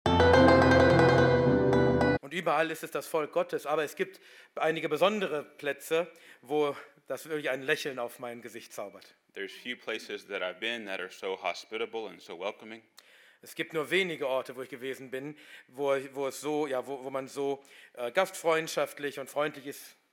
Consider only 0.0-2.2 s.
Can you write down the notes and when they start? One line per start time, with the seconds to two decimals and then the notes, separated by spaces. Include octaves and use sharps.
0.06 F2 A4
0.20 B4
0.33 C3 F3 C4 E4 C5
0.48 C5
0.62 F2 B4
0.71 C5
0.80 B4
0.90 C3 F3 C4 E4 C5
0.99 B4
1.09 C5
1.18 E2 B4
1.45 C3 G3 D4
1.73 E2 B4
2.01 D4 B4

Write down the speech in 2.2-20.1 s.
Und überall ist es das Volk Gottes. Aber es gibt einige besondere Plätze, wo das wirklich ein Lächeln auf mein Gesicht zaubert. There's few places that I've been that are so hospitable and so welcoming. Es gibt nur wenige Orte, wo ich gewesen bin, wo, wo, es so, ja, wo, wo man so äh, gastfreundschaftlich und freundlich ist.